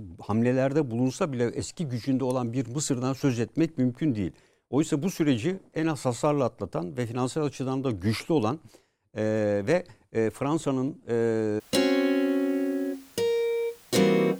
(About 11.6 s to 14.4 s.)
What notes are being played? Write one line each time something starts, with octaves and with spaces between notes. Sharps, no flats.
C4 C#4 F#4
A#4
E3 G3 A#3 C4 D#4 F#4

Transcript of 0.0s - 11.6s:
hamlelerde bulunsa bile eski gücünde olan bir Mısır'dan söz etmek mümkün değil. Oysa bu süreci en az hasarla atlatan ve finansal açıdan da güçlü olan e, ve e, Fransa'nın e,